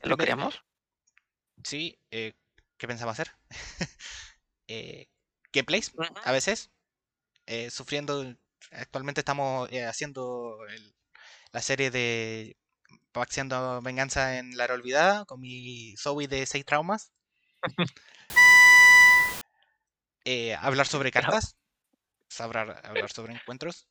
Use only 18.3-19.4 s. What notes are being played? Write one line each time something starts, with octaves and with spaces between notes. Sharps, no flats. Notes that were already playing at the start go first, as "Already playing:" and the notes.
B5